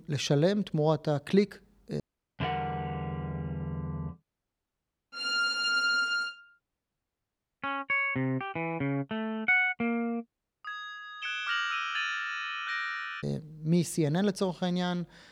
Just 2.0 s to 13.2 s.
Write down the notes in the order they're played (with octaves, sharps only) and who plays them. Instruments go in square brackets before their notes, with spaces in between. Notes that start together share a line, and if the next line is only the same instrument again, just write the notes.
[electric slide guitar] E2 D3 G3 F4 A#4 F#5
[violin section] F6
[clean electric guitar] C#4
C#5
C3
G4
E3
C#3
A3
F#5
A#3
[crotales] D#6 G#6
F#6 G#6 C#7 D7 E7 G7
D6 F6 G6 A#6 F7 F#7
E6 F6 D#7 F7
G#6 A6 D#7 F7 F#7
F#6 G6 A#6 D7